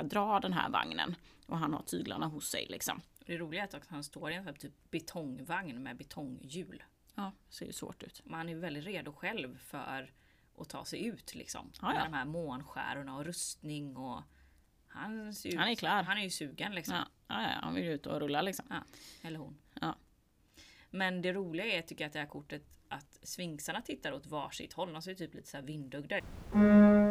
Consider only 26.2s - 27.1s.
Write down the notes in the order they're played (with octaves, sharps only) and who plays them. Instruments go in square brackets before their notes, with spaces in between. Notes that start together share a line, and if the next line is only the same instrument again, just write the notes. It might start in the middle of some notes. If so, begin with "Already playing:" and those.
[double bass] G#3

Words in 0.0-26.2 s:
dra den här vagnen. Och han har tyglarna hos sig liksom. Det roliga är att han står i en typ betongvagn med betonghjul. Ja, ser ju svårt ut. Man är väldigt redo själv för att ta sig ut liksom. Ja. Med de här månskärorna och rustning och... Han, ser ut, Han är klar. Han är ju sugen liksom. Ja, ja, ja, han vill ut och rulla liksom. Ja, eller hon. Ja. Men det roliga är tycker jag att det här kortet att sfinxarna tittar åt varsitt håll. De ser typ lite så här vindögda